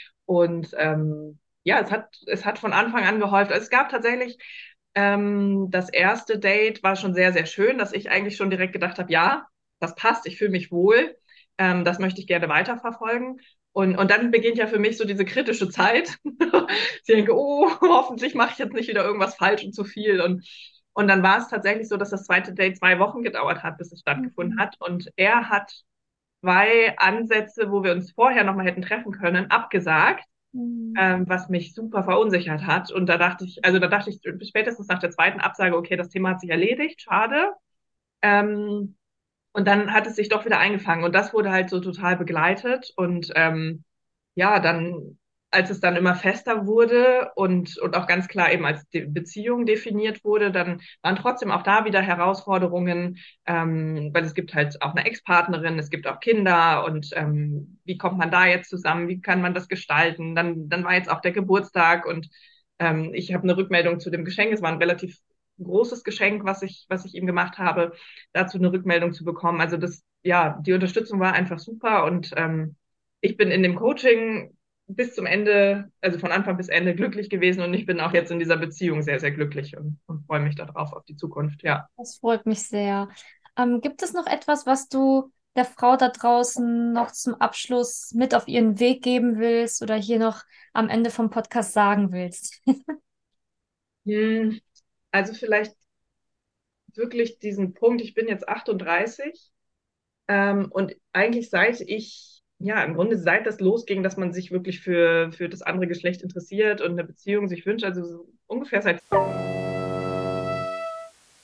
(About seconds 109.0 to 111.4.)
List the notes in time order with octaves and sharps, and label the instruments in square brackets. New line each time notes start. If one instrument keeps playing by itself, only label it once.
[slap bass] F1 [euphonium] F#2 [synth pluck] G4 D5 A#5 [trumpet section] E5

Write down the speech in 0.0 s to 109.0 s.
Und ähm, ja, es hat, es hat von Anfang an geholfen. Also es gab tatsächlich ähm, das erste Date war schon sehr, sehr schön, dass ich eigentlich schon direkt gedacht habe, ja, das passt, ich fühle mich wohl, ähm, das möchte ich gerne weiterverfolgen. Und, und dann beginnt ja für mich so diese kritische Zeit. ich denke, oh, hoffentlich mache ich jetzt nicht wieder irgendwas falsch und zu viel. Und, und dann war es tatsächlich so, dass das zweite Date zwei Wochen gedauert hat, bis es stattgefunden mhm. hat. Und er hat zwei Ansätze, wo wir uns vorher nochmal hätten treffen können, abgesagt. Mhm. Ähm, was mich super verunsichert hat. Und da dachte ich, also da dachte ich spätestens nach der zweiten Absage, okay, das Thema hat sich erledigt, schade. Ähm, und dann hat es sich doch wieder eingefangen und das wurde halt so total begleitet und ähm, ja, dann als es dann immer fester wurde und, und auch ganz klar eben als De Beziehung definiert wurde, dann waren trotzdem auch da wieder Herausforderungen, ähm, weil es gibt halt auch eine Ex-Partnerin, es gibt auch Kinder und ähm, wie kommt man da jetzt zusammen, wie kann man das gestalten? Dann, dann war jetzt auch der Geburtstag und ähm, ich habe eine Rückmeldung zu dem Geschenk, es war ein relativ großes Geschenk, was ich, was ich ihm gemacht habe, dazu eine Rückmeldung zu bekommen. Also das, ja, die Unterstützung war einfach super und ähm, ich bin in dem Coaching bis zum Ende, also von Anfang bis Ende glücklich gewesen und ich bin auch jetzt in dieser Beziehung sehr, sehr glücklich und, und freue mich darauf, auf die Zukunft, ja. Das freut mich sehr. Ähm, gibt es noch etwas, was du der Frau da draußen noch zum Abschluss mit auf ihren Weg geben willst oder hier noch am Ende vom Podcast sagen willst? hm, also vielleicht wirklich diesen Punkt, ich bin jetzt 38 ähm, und eigentlich seit ich, ja, im Grunde seit das losging, dass man sich wirklich für, für das andere Geschlecht interessiert und eine Beziehung sich wünscht, also so ungefähr seit